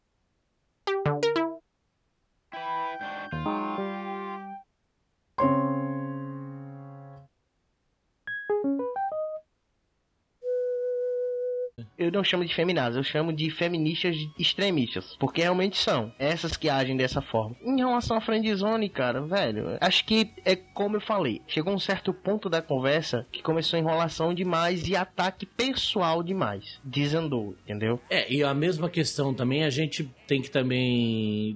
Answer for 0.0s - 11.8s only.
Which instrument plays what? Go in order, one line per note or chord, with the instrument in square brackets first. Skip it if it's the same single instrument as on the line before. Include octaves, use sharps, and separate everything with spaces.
[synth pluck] G4
D3
A#4
E4
[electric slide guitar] E4 B4 [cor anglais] G5 [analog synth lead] B5
[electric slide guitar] G#2 D4 F#4 [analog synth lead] G6
[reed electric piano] D#2 [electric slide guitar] F4
[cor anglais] F#3 [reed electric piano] G#3 D#4 [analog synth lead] G5
[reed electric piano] G3 [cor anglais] G4
[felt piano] C#3 C4 C#5 C6
[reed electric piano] G#6
G#4
C#4
B4
G5
D#5
[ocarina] B4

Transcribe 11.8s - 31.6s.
aí. Eu não chamo de feminazi, eu chamo de feministas extremistas, porque realmente são essas que agem dessa forma. Em relação à friendzone, cara, velho, acho que é como eu falei, chegou um certo ponto da conversa que começou enrolação demais e ataque pessoal demais. Desandou, entendeu? É, e a mesma questão também, a gente tem que também.